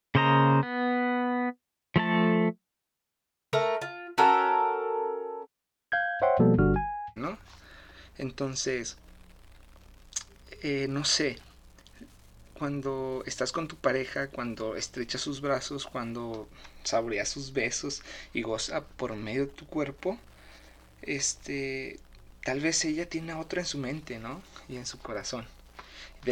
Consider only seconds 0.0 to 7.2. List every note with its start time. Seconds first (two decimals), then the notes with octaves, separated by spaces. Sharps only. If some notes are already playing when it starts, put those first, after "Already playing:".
0.15 C#3 A#3 C5 D#5 A#5
0.63 B3
1.96 F3 A3 A4 A5
3.53 A3 A#4 A#5
3.82 F4
4.18 C#4 F#4 A4 A#4
5.92 F5 G6 G#6
6.22 C5 C#5 E5 F#5 G5 C6
6.39 B2 F3 G3 A#3 B3 A4
6.58 G1 D3 G3 F#4 F6
6.76 G#5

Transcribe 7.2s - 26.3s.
¿no? Entonces, eh, no sé, cuando estás con tu pareja, cuando estrechas sus brazos, cuando saboreas sus besos y goza por medio de tu cuerpo, este, tal vez ella tiene a otra en su mente, ¿no? Y en su corazón. De